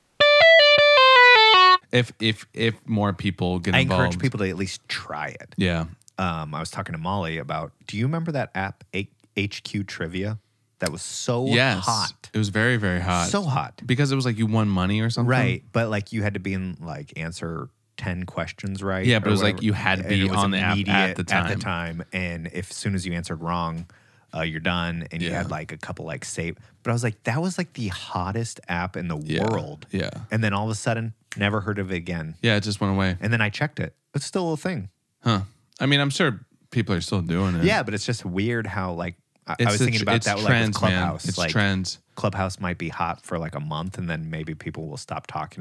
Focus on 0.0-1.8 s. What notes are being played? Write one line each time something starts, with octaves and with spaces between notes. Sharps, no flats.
D5
E5
D5
D5
C5
B4
A4
F#4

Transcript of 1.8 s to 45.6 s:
if if if more people get I involved. encourage people to at least try it. Yeah, um, I was talking to Molly about. Do you remember that app HQ Trivia? That was so yes, hot, It was very very hot. so hot, because it was like you won money or something. right? But like you had to be in like answer ten questions right. Yeah, but it was like you had to be on the app at the At the time. time, and if as soon as you answered wrong, uh, you're done, and you Yeah. had like a couple like save. But I was like, that was like the hottest app in the Yeah, world. yeah. and then all of a sudden, never heard of it again. Yeah, it just went away. And then I checked it; it's still a thing. Huh. I mean, I'm sure people are still doing it. Yeah, but it's just weird how like I, I was thinking tr- about that like trends, with Clubhouse. man. It's like trends. Clubhouse might be hot for like a month, and then maybe people will stop talking